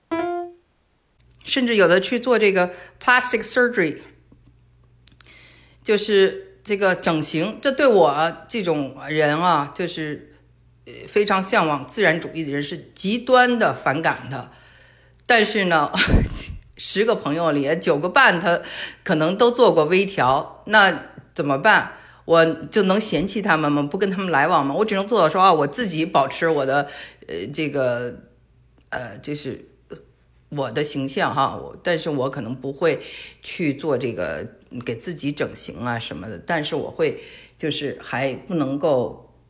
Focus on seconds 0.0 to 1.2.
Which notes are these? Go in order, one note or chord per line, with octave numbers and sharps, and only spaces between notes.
E4
F4